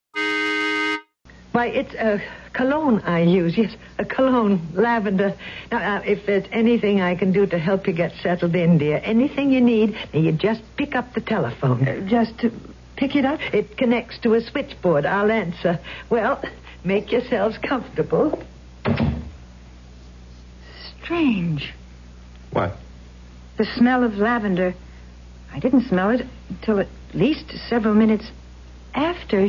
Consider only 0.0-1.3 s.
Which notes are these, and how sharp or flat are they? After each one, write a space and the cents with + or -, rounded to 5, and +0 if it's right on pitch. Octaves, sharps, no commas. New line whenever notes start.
D#4 -5 G#4 +0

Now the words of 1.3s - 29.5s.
Why, it's a cologne I use. Yes, a cologne, lavender. Now, uh, if there's anything I can do to help you get settled in, dear, anything you need, you just pick up the telephone. Uh, just to pick it up? It connects to a switchboard. I'll answer. Well, make yourselves comfortable. Strange. What? The smell of lavender. I didn't smell it until at least several minutes after